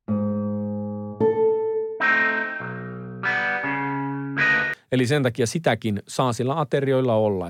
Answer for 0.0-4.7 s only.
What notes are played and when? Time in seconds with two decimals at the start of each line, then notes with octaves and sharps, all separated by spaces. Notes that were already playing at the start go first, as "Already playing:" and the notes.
0.08 G#2
1.20 A4
2.00 A3 C4 D#4
2.60 B1
3.23 G3 B3
3.64 C#3
4.37 D2 A#3 E4 B4 D#5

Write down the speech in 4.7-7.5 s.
Eli sen takia sitäkin saa sillä aterioilla olla.